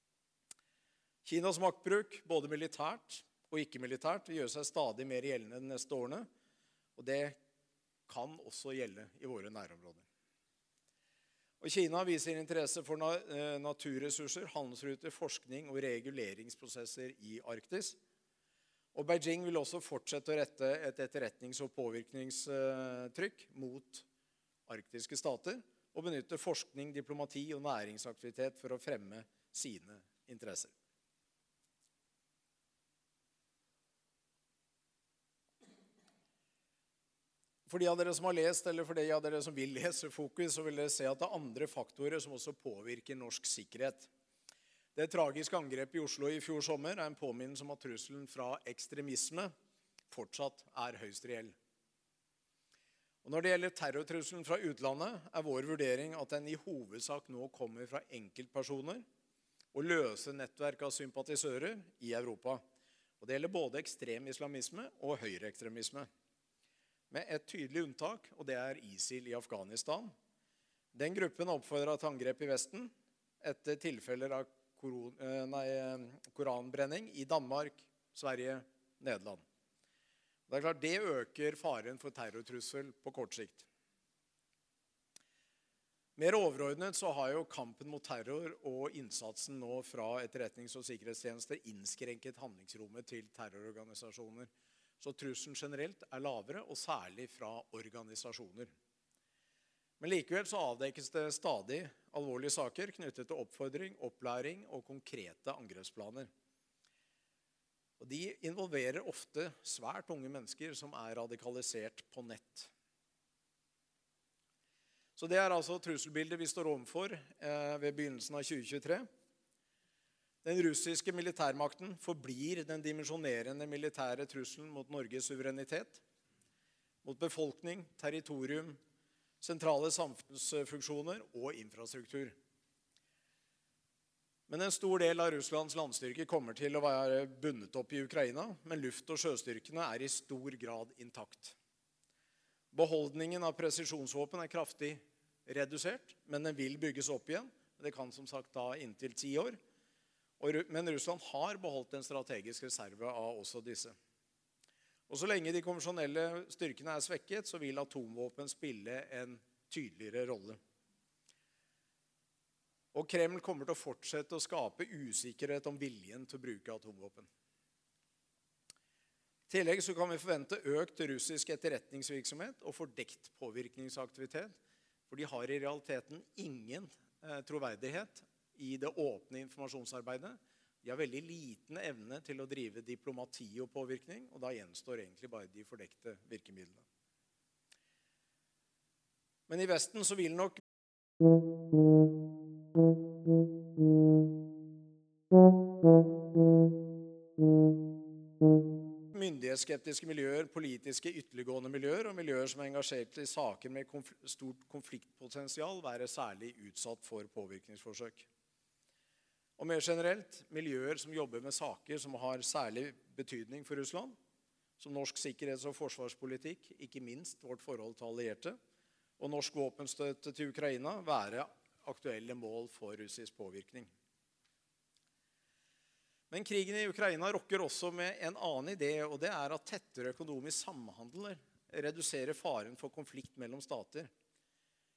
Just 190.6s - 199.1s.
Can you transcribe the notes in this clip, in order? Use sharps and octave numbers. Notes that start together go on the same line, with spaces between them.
E3
D#3
E3
E3
D#3
F#3
E3
E3
D#3
D#3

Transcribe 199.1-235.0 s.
myndighetsskeptiske miljøer, politiske ytterliggående miljøer og miljøer som er engasjert i saker med konf stort konfliktpotensial, være særlig utsatt for påvirkningsforsøk. Og mer generelt miljøer som jobber med saker som har særlig betydning for Russland, som norsk sikkerhets- og forsvarspolitikk, ikke minst vårt forhold til allierte, og norsk våpenstøtte til Ukraina, være aktuelle mål for russisk påvirkning. Men krigen i Ukraina rokker også med en annen idé, og det er at tettere økonomisk samhandel reduserer faren for konflikt mellom stater.